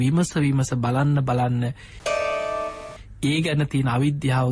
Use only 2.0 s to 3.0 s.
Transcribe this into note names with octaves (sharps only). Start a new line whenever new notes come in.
A3 D#4 D5